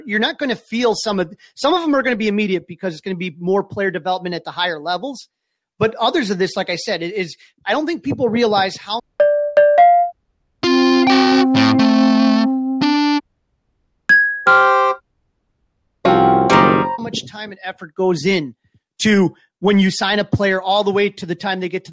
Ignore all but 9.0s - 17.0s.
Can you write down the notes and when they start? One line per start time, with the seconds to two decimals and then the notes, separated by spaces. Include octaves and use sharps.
9.20 D5
9.57 D5
9.78 F5
10.64 C4 F4
11.07 F#4 G5
11.55 A2
11.79 A3
12.82 D4
14.09 G#6
14.47 G4 C5 G5 F6
16.05 C2 F3 C4 C#4 F4 F#4
16.50 F#1 D#3 G3 C5 A#5 B5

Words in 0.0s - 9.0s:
You're not going to feel some of, some of them are going to be immediate because it's going to be more player development at the higher levels. But others of this, like I said, it is, I don't think people realize how